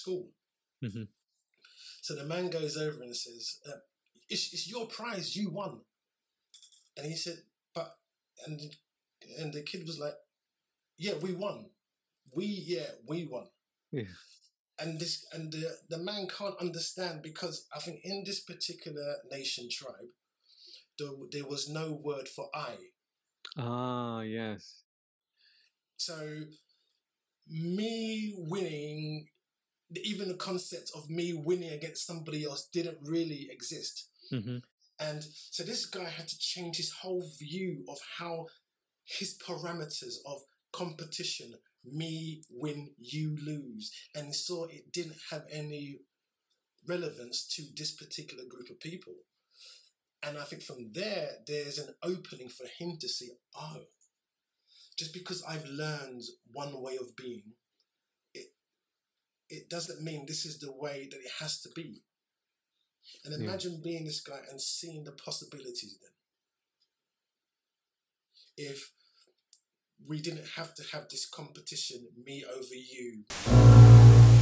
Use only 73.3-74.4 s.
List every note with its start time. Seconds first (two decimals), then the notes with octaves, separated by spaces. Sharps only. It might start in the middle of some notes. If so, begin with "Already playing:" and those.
73.46 A#1 B2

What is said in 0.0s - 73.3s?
school. Mm-hmm. So the man goes over and says, uh, it's, it's, your prize, you won." And he said, "But," and and the kid was like, "Yeah, we won. We yeah, we won." Yeah. And this and the the man can't understand because I think in this particular nation tribe, there, there was no word for I. Ah, yes. So me winning even the concept of me winning against somebody else didn't really exist. Mm-hmm. And so this guy had to change his whole view of how his parameters of competition, me win, you lose, and he saw it didn't have any relevance to this particular group of people. And I think from there, there's an opening for him to see, oh, just because I've learned one way of being it doesn't mean this is the way that it has to be. And imagine yeah. being this guy and seeing the possibilities then. If we didn't have to have this competition, me over you,